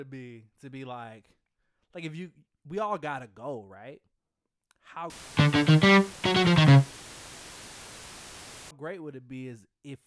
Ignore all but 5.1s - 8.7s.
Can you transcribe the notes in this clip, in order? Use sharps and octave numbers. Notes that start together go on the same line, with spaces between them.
D3
D3
D#3
G3
F#3
F#3
F3
D#3
C#3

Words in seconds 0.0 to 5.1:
it be to be like, like if you, we all gotta go, right? How